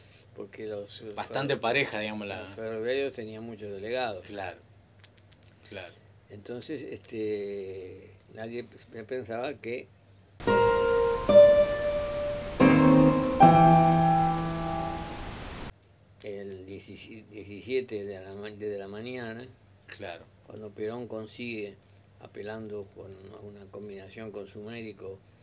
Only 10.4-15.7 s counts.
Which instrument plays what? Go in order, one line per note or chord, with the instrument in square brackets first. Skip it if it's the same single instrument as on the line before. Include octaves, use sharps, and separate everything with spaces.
[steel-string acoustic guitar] A#4 C5
D5
E2 D#3 A#3 C4 C5 C#5
[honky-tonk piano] E3 G5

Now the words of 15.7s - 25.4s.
el 17 17 de la, de la mañana, Claro. cuando Perón consigue, apelando con una combinación con su médico,